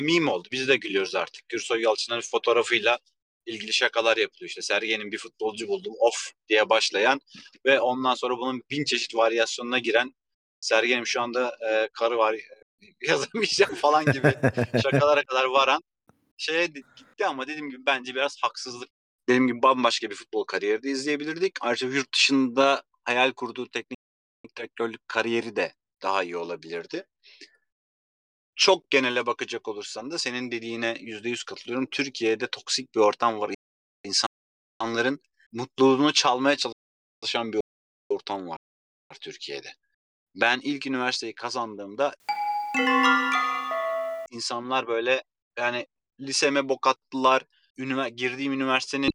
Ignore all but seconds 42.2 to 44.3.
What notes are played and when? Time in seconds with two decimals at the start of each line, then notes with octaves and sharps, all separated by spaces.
42.29 G#5
42.74 C4 B4 B6 C7 E7
42.87 C6 C#6 A6
43.03 B5 D6 F6
43.32 F#5 D#6 D7
43.71 E5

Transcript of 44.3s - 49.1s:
insanlar böyle yani liseme bok attılar. Ünivers girdiğim üniversitenin